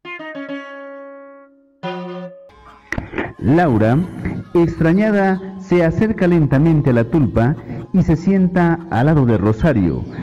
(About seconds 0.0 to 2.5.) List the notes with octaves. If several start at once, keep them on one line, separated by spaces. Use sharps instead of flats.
F4
D#4
C#4
C#4
F3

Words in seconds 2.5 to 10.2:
Laura, extrañada, se acerca lentamente a la tulpa y se sienta al lado de Rosario,